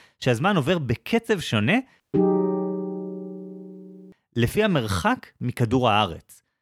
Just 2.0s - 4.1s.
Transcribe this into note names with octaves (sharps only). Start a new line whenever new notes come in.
F#3 D#4 G4 G#4